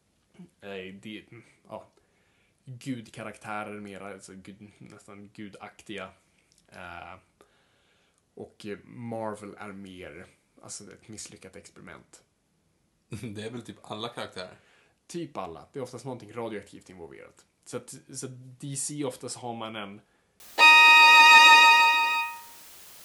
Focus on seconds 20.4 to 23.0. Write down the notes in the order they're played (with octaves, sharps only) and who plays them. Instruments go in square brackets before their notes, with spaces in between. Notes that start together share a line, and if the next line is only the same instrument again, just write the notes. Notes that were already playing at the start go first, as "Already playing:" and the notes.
[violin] A#5 D#6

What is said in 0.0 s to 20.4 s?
eh, de, ja, gudkaraktärer mer, alltså gud, nästan gudaktiga. Eh, och Marvel är mer, alltså ett misslyckat experiment. Det är väl typ alla karaktärer? Typ alla. Det är oftast någonting radioaktivt involverat. Så att, så att DC oftast har man en,